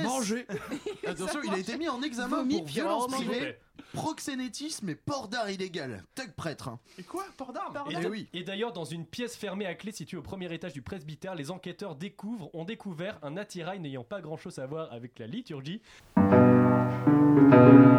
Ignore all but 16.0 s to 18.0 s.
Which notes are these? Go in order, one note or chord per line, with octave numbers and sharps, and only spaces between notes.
G2
B2
D3
C#3
B2
C#3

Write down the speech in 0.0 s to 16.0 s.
mangés. Attention, il a été mis en examen Vomi, pour violence privée, proxénétisme et port d'art illégal. Tug prêtre. hein. Et quoi Port d'armes Et, Eh oui. et d'ailleurs, dans une pièce fermée à clé située au premier étage du presbytère, les enquêteurs découvrent, ont découvert un attirail n'ayant pas grand chose à voir avec la liturgie,